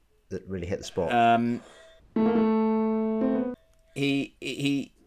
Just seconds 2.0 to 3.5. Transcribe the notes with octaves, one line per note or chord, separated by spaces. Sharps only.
A3
A#3
A3
C4
B3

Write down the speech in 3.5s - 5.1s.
he he.